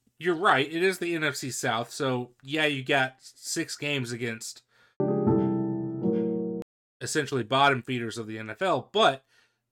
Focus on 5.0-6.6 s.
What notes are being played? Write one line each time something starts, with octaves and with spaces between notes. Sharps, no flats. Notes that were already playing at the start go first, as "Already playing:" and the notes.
Already playing: C#3 F3 G#3 D4 G4
G#4
C3 E3 G3 A4
A2 F#3 A#4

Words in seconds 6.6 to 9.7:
essentially bottom feeders of the NFL, but